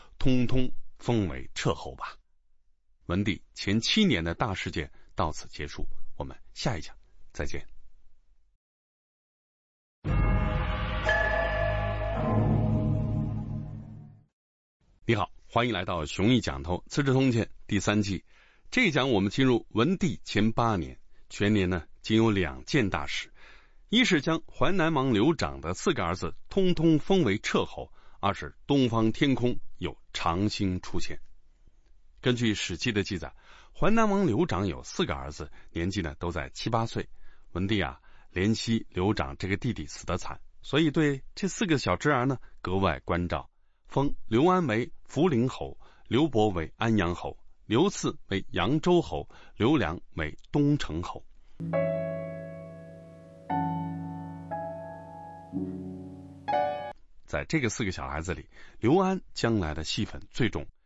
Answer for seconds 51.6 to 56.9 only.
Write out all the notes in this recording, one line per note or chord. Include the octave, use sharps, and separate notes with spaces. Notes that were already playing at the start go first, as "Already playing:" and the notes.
Already playing: F#2 E3
C#5 E5
F#2 E3 F#5 A5
E5 G#5
F#2 D3 F#3
G#5
D5 F#5